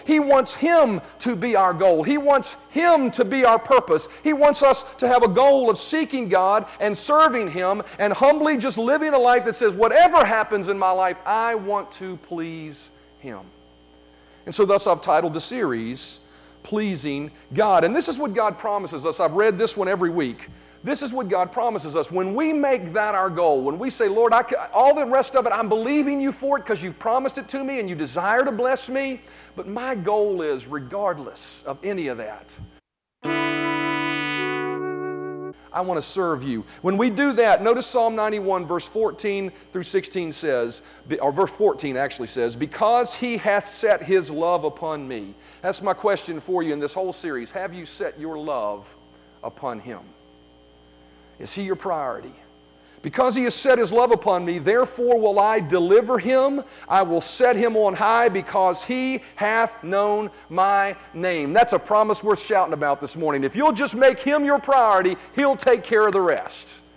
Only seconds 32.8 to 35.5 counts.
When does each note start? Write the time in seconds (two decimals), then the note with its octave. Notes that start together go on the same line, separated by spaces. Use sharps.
33.25 D3 B3 E4
34.37 F#4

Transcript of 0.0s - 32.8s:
He wants Him to be our goal. He wants Him to be our purpose. He wants us to have a goal of seeking God and serving Him and humbly just living a life that says, whatever happens in my life, I want to please Him. And so, thus, I've titled the series, Pleasing God. And this is what God promises us. I've read this one every week. This is what God promises us. When we make that our goal, when we say, Lord, I, all the rest of it, I'm believing you for it because you've promised it to me and you desire to bless me, but my goal is, regardless of any of that,